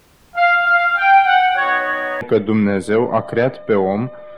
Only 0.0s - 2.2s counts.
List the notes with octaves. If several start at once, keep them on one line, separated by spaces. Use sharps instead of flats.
F5
F5
G5
F#5
B3 D#4 F#4 C#5
C#5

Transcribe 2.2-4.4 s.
că Dumnezeu a creat pe om